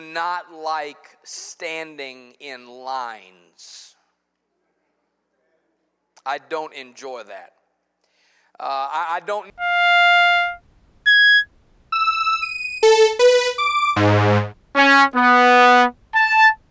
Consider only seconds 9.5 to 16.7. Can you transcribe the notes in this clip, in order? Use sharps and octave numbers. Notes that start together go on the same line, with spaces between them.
F5
G#6
E6
D#7
A4
B4
D6
G#2
C#4
B3
A5